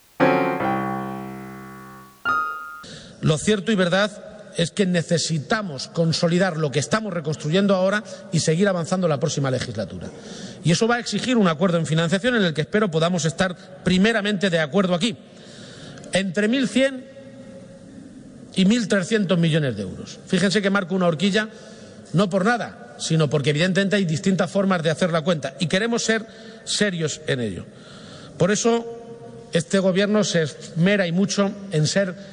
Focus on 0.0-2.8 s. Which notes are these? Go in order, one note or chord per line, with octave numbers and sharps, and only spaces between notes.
D3 F3 F#3 C4 C#4
C2 G5
D#6 F6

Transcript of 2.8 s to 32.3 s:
lo cierto y verdad es que necesitamos consolidar lo que estamos reconstruyendo ahora y seguir avanzando la próxima legislatura. Y eso va a exigir un acuerdo en financiación en el que espero podamos estar primeramente de acuerdo aquí. Entre 1.100 y 1.300 millones de euros. Fíjense que marco una horquilla no por nada, sino porque evidentemente hay distintas formas de hacer la cuenta y queremos ser serios en ello. Por eso este Gobierno se esmera y mucho en ser